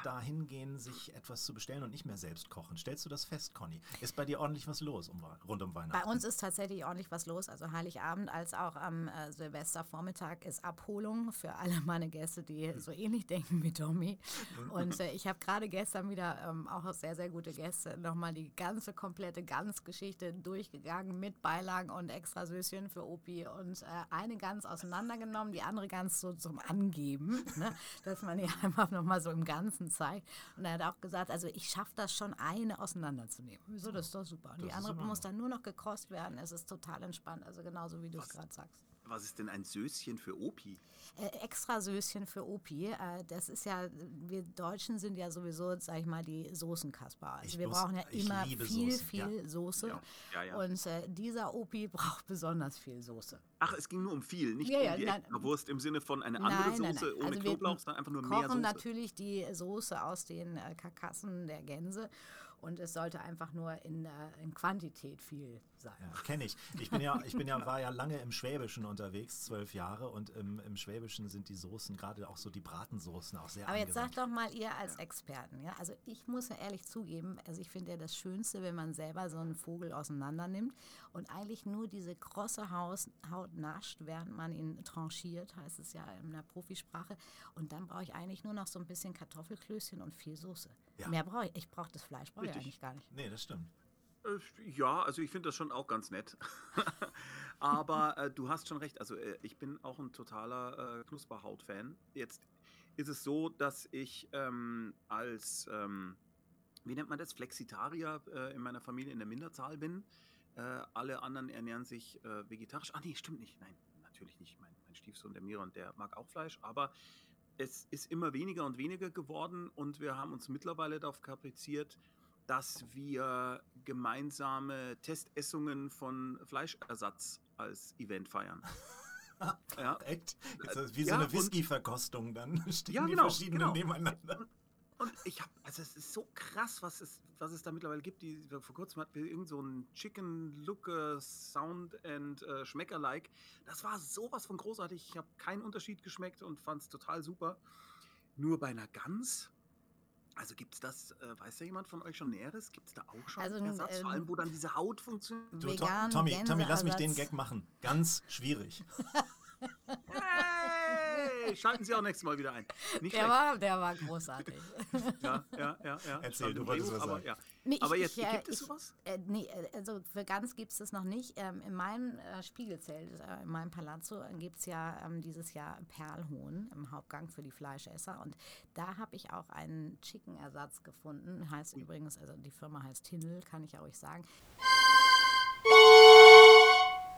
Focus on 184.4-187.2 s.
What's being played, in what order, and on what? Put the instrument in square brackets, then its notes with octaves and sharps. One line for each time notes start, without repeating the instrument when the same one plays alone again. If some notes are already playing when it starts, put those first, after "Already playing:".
[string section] C6 G6
[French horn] A4 [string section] F#5 C6 C#6